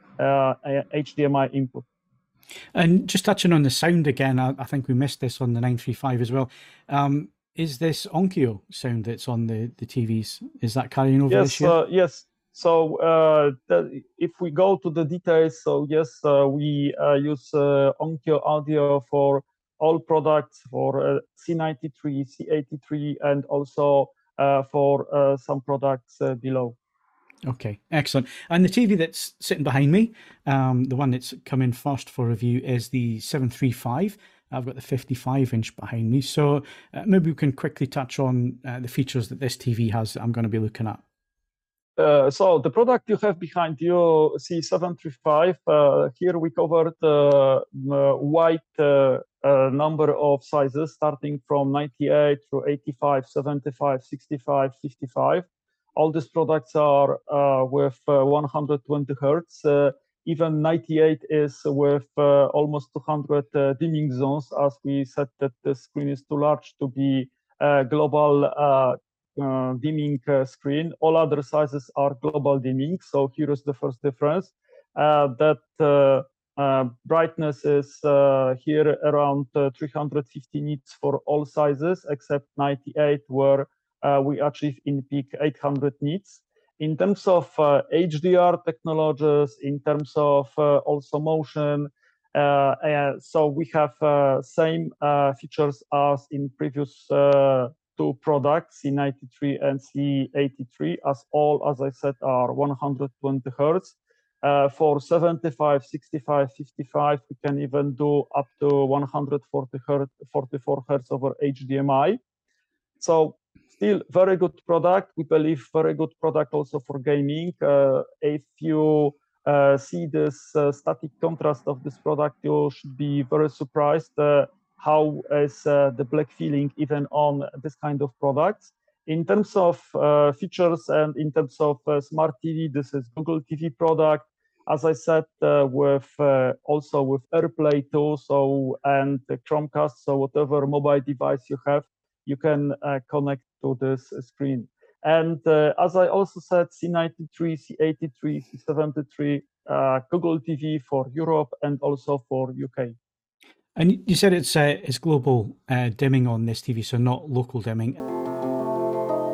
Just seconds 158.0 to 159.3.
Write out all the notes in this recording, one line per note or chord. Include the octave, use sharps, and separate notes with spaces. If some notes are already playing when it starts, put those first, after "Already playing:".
Already playing: C3 A3
F3
C3
C3
A3
F3
F3
D#4